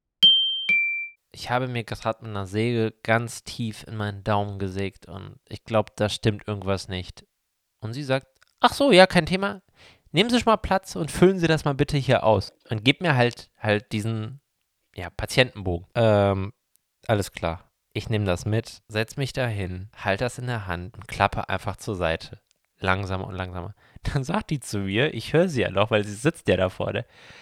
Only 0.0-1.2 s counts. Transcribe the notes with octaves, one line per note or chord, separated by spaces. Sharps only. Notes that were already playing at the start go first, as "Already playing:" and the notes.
G7
D7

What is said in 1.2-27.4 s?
ich habe mir gerade mit einer Säge ganz tief in meinen Daumen gesägt und ich glaube, da stimmt irgendwas nicht. Und sie sagt, ach so, ja, kein Thema. Nehmen Sie schon mal Platz und füllen Sie das mal bitte hier aus. Und gib mir halt, halt diesen, ja, Patientenbogen. Ähm, alles klar. Ich nehme das mit, setz mich da hin, halte das in der Hand und klappe einfach zur Seite. Langsamer und langsamer. Dann sagt die zu mir, ich höre sie ja noch, weil sie sitzt ja da vorne.